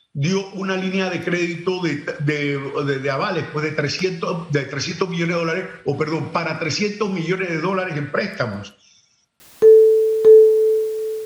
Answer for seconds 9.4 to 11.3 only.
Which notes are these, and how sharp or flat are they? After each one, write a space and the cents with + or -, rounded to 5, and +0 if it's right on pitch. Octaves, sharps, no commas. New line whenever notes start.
A4 +0
A4 -10